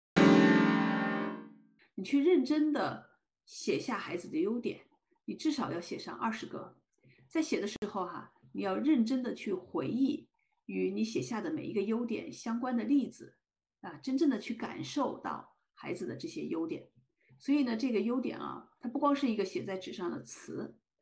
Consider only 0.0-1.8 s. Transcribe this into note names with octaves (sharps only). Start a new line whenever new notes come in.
D#3 F3 G3 A3 C#4 D4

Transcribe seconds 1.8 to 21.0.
你去认真的。写下孩子的优点，你至少要写上二十个。在写的时候哈，你要认真的去回忆与你写下的每一个优点相关的例子啊，真正的去感受到孩子的这些优点。所以呢，这个优点啊，它不光是一个写在纸上的词，